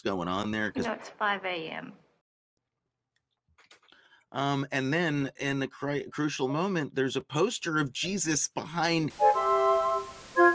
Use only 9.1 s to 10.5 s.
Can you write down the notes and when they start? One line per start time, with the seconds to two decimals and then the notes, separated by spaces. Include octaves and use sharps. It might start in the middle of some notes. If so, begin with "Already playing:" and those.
9.20 A4 C5 D5 G#5
9.34 G4 E5 C6 E6
10.36 F4 C5 C6 G#6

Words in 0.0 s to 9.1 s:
going on there You 'cause- know, it's 5 a.m. um and then in the cri- crucial moment there's a poster of jesus behind